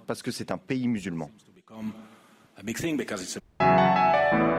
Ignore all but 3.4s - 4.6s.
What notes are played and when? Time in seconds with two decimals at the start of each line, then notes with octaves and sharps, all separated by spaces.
3.60 E2 C#3 F#3 E5 G#5
3.78 F#5 A5
3.96 E5 G#5
4.13 D5 F#5
4.31 A1 A2 E3 B3